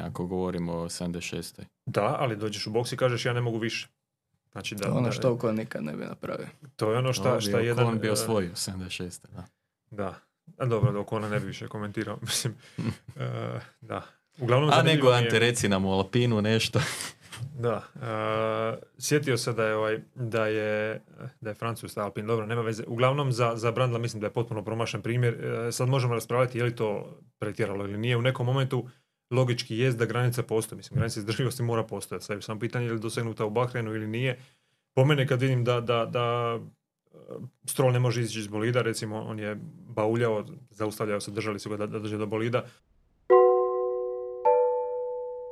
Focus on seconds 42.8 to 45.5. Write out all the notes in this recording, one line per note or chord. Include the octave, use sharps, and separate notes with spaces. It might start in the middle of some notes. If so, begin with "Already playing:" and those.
F#4 B4 F#5 C6
B4 D5 A5